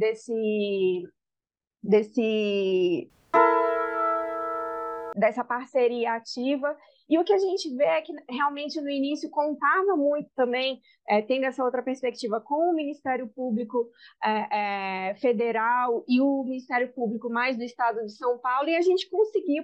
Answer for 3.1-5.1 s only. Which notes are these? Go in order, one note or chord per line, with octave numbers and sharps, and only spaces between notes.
E4 A4 A#4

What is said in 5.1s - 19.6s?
dessa parceria ativa. E o que a gente vê é que realmente no início contava muito também, é, tendo essa outra perspectiva, com o Ministério Público é, é, Federal e o Ministério Público mais do Estado de São Paulo, e a gente conseguiu